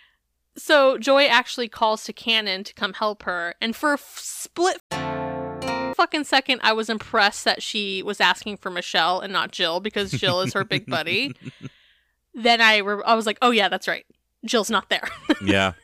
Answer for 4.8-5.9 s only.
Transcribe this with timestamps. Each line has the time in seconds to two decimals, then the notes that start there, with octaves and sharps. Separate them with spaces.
4.91 F2 D3 F3 A3
5.62 C4
5.67 A#3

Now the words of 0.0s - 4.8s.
So Joy actually calls to Cannon to come help her, and for a f- split